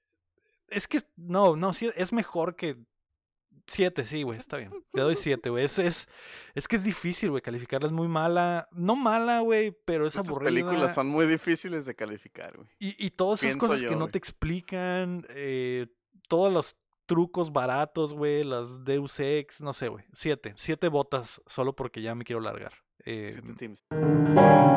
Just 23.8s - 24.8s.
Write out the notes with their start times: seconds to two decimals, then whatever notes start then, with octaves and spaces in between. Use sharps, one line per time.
23.91 D#3
24.03 D3
24.14 D3
24.26 D#3
24.36 D#3 G3 A#3 C#4
24.47 D3
24.59 C#3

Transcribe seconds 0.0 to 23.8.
es que no, no, sí, es mejor que siete, sí, güey, está bien. Le doy siete, güey. Es, es, es que es difícil, güey, calificarla es muy mala. No mala, güey, pero es Estas películas son muy difíciles de calificar, güey. Y, y todas esas cosas que no te explican, eh, todos los trucos baratos, güey, las Deus Ex, no sé, güey. Siete, siete botas, solo porque ya me quiero largar. Eh, siete teams.